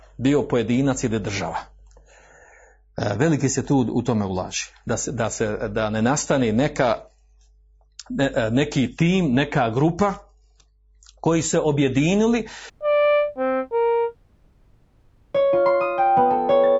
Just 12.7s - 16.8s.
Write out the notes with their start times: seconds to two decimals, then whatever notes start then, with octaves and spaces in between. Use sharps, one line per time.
12.83 D5
13.37 C4
13.72 A#4
15.34 C#5
15.53 F4
15.66 C6
15.81 D#6
15.98 G5
16.17 B3
16.30 A4
16.49 C#5
16.63 A6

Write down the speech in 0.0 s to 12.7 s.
bio pojedinac ili država. Veliki se tu u tome ulaži. Da, se, da, se, da ne nastane neka, ne, neki tim, neka grupa koji se objedinili